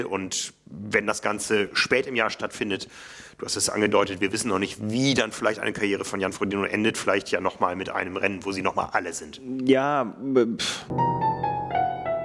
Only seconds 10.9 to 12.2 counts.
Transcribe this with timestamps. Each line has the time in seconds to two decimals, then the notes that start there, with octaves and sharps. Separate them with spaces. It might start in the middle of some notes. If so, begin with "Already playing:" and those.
Already playing: F1 E2 B2
10.98 A#5
11.21 A5
11.43 G#5
11.71 F5
11.75 F#5
12.06 E5